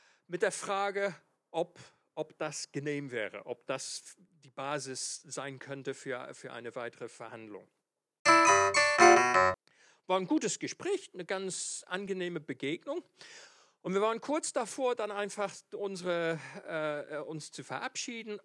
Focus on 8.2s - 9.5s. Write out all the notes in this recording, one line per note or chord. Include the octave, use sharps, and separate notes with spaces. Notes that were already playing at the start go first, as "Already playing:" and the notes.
D4 E4
G2 B5 D#6
D4 C#6
A#1 G3 F4 F#5
B2
F#2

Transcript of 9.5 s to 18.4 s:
War ein gutes Gespräch, eine ganz angenehme Begegnung. Und wir waren kurz davor, dann einfach unsere, äh, uns zu verabschieden.